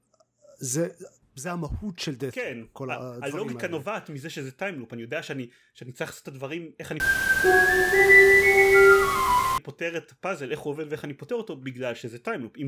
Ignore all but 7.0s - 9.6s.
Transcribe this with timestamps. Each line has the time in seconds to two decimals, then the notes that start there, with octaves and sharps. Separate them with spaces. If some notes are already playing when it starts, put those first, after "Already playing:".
Already playing: G6
7.44 F#4 G#6
7.69 A6
7.93 G4 B6
8.09 B6
8.42 G4 C#7
8.58 B6
8.74 F6
8.91 D#6
9.03 C#6
9.15 C6
9.27 B5
9.39 C6